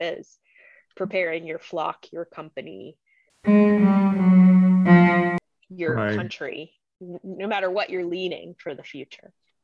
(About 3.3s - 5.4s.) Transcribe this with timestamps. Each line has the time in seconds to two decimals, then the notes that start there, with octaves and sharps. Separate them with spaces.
3.45 G#3
3.81 G3
4.15 F#3
4.86 F3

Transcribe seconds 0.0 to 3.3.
is. Preparing your flock, your company,